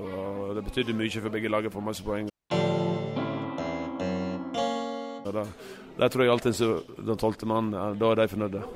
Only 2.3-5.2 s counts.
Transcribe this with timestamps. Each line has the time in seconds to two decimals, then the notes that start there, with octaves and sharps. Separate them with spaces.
2.51 A1 D3 F3 G3
3.16 C4 C#4 E4
3.58 E2
4.00 F#2
4.54 A#3 C#4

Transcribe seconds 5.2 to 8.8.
og Der tror jeg alltid så, den tolvte mannen, da er de fornøyde.